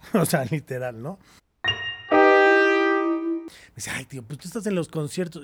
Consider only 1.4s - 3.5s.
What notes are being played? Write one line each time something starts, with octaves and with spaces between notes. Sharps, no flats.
A#6 F7
D#4 G4 B4
E4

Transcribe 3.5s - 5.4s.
Me dice, ay, tío, pues tú estás en los conciertos.